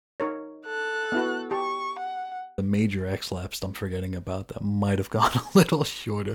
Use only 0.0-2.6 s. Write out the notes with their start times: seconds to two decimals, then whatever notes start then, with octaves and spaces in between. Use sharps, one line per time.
0.20 D#4 A#4 C#5
0.66 A4 F#6
1.12 B3 E4 F#4
1.51 G4 A5 C#6
2.00 F#5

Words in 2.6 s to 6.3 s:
of Major X Lapsed I'm forgetting about that might have gone a little shorter.